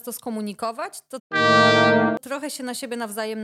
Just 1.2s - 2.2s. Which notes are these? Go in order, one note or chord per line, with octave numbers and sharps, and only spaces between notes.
A2 D#3 A#3 G4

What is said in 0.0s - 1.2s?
to skomunikować, to